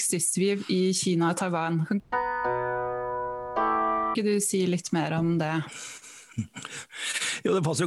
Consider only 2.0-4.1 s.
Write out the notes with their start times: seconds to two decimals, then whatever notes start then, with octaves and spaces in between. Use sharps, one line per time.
2.12 B3 A#5
2.44 B2
3.56 A3 E4 G4